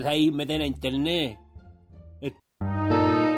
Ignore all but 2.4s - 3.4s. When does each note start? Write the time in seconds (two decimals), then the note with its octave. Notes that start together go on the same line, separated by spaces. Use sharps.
2.61 G2 D#4
2.90 A#2 A4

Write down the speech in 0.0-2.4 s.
te sabéis meter a internet. Es